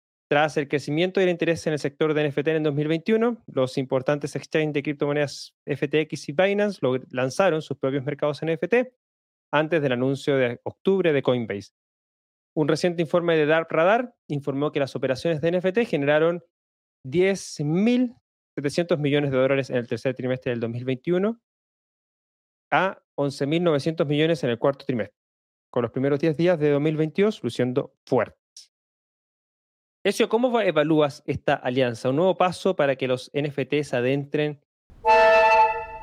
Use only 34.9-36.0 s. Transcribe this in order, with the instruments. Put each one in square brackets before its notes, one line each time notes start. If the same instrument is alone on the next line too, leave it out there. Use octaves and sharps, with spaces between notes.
[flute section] A#4 E5 A5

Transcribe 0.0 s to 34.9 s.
Tras el crecimiento y el interés en el sector de NFT en 2021, los importantes exchanges de criptomonedas FTX y Binance lanzaron sus propios mercados NFT antes del anuncio de octubre de Coinbase. Un reciente informe de Dark Radar informó que las operaciones de NFT generaron 10.700 millones de dólares en el tercer trimestre del 2021 a 11.900 millones en el cuarto trimestre, con los primeros 10 días de 2022 luciendo fuertes. Ezio, ¿cómo evalúas esta alianza? ¿Un nuevo paso para que los NFTs adentren